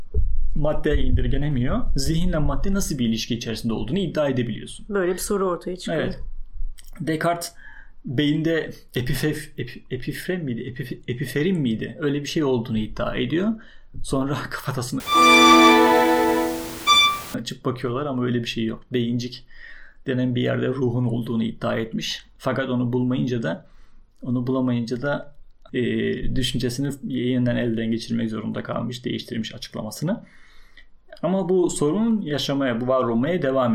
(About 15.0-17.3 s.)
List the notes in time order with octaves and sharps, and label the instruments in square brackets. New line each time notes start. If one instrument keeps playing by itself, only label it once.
[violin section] B3 E4 A4 D6
D6